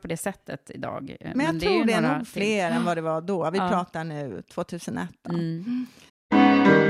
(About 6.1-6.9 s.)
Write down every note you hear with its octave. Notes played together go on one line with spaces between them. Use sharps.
G#2 B3 C#4
D#3 G3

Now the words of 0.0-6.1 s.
på det sättet idag. eh, Men jag är tror ju det är nog till. fler än vad det var då. Vi Ja. pratar nu 2001. Då. Mm.